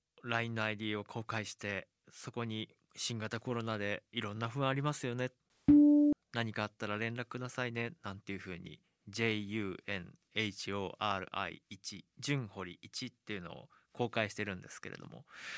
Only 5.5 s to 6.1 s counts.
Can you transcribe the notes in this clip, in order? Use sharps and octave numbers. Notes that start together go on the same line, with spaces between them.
D4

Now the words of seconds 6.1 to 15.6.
何かあったら連絡くださいね。なんていうふうに JUNHORI1 純堀1っていうのを公開してるんですけれども。